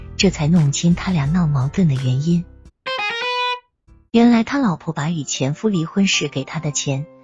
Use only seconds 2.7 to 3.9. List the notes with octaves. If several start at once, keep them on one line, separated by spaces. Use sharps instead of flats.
C5
G#4
A#4
B4